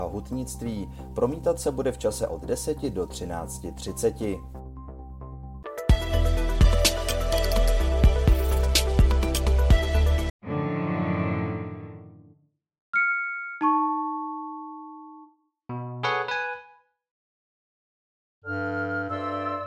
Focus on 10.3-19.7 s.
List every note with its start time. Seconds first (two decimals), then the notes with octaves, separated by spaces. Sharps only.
10.44 F#2 A2 D3 D#3 F3 F#3
12.93 F6 C#7
13.61 D#4 A5 C#6
15.69 B2
16.03 G#4 A4 B4 C#5 F#5
16.28 B4 G#5
18.44 G2 D3 F3 F6
19.09 D2 G2 D5 E5 C6 E6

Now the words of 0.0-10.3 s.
hutnictví. Promítat se bude v čase od 10 do 13.30.